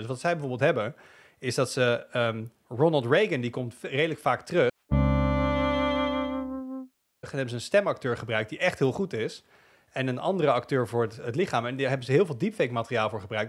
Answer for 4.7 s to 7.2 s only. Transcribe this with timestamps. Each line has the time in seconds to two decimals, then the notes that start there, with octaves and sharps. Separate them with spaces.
4.92 C#2 C4 D4